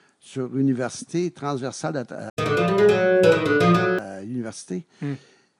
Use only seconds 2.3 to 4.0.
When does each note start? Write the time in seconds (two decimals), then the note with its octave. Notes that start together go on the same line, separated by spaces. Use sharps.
2.38 D#3
2.46 D3
2.57 F3
2.68 G3
2.78 G#3
2.89 F#3
3.23 E3
3.32 D#3
3.46 D3
3.60 F3
3.74 F#3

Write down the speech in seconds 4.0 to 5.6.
à l'université. Hmm.